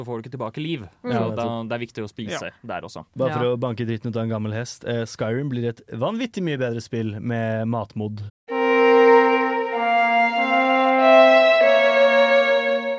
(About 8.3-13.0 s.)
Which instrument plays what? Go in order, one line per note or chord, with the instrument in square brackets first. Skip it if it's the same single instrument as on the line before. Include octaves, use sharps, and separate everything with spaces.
[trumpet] C4 [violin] A#4
[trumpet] A#3 [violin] F5
[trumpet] C4
[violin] E5
[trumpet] A#3 [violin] C#5